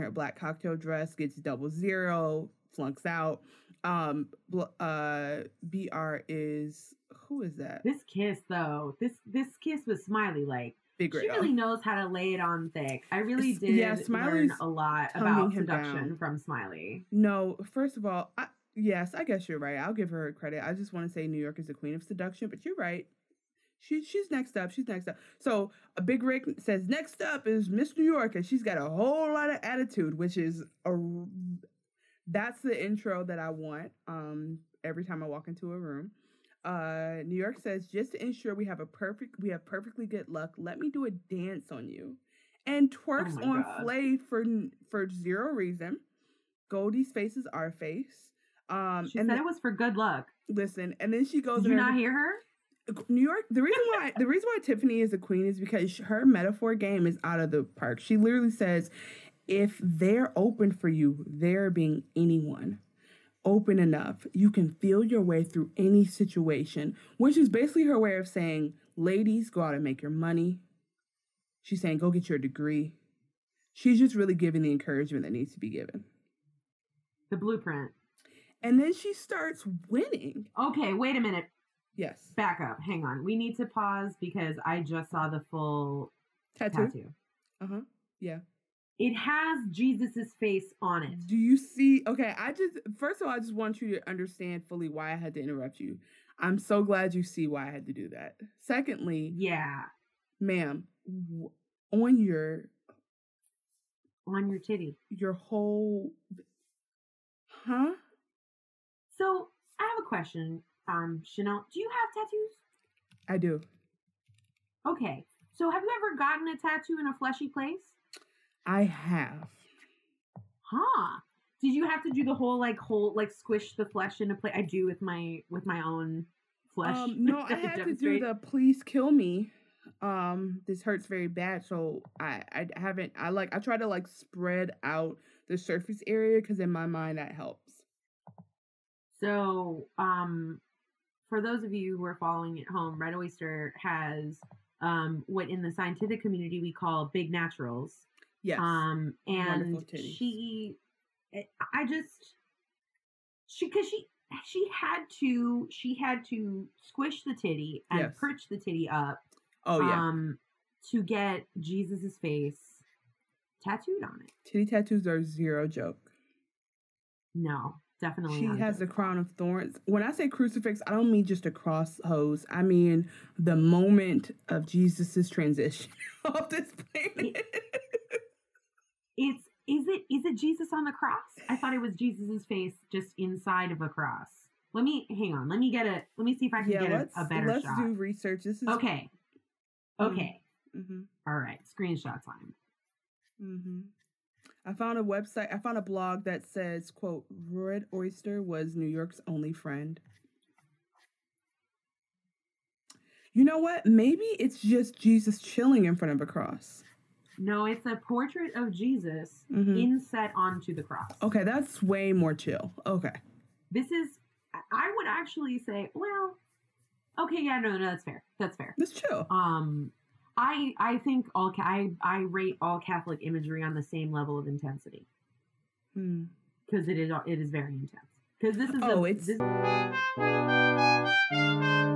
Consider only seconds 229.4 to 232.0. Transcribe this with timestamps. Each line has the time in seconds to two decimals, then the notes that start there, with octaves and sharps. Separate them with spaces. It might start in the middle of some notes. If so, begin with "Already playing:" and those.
Already playing: B2 G3 B3 D4
229.62 G#4
229.90 C5
230.18 B2 B3 D4 G#4
230.46 G5
230.74 G#5
231.02 G5
231.31 D3 G#3 D4 F5
231.58 C5